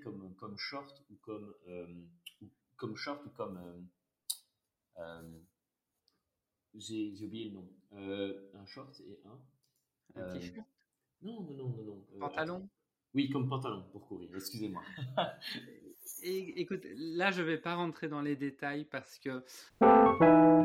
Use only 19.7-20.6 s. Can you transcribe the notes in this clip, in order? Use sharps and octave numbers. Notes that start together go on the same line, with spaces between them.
A3 A#3 C4 G4 A4 B4
C#6
E3 D#4 B4 E5 G#5